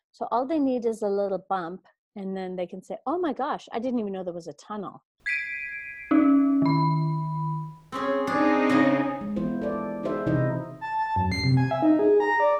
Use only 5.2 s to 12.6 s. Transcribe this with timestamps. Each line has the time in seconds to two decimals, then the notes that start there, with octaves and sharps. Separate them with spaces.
5.26 G#6 B6 C7 D7 D#7
6.11 C#4 D#4
6.62 D#3 B5
7.92 C4 C#4 G#4
8.27 C4 D4 D#4 G#4
8.69 C#3 D#5 G#5
9.21 G#3
9.36 E3 B3 E4 F4 C5
9.62 A4 D5
10.03 D#4 F#4 G#4 C5 E5
10.26 C3 E3 D#4 E4 D#5
10.81 A5
10.98 A5
11.16 F#2
11.32 C7
11.44 C3
11.57 G#5
11.71 E5
11.82 D#4
11.99 G#4
12.20 A#5
12.40 D5